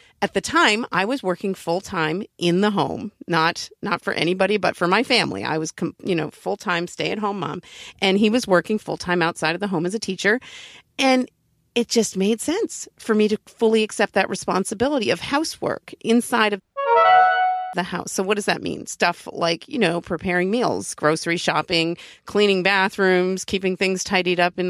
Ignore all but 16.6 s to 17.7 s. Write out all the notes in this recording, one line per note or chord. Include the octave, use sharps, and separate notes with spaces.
C#5
A#4
E5
F#5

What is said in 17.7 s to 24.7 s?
the house. So what does that mean? Stuff like, you know, preparing meals, grocery shopping, cleaning bathrooms, keeping things tidied up in